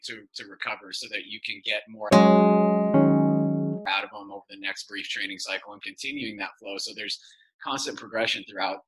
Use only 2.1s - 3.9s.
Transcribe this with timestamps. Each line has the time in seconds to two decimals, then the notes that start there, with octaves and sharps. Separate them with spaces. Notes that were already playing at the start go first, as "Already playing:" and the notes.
2.11 F#3 G#3 C#4 F#4 C#5
2.94 D#3 F#3 C#4 G#4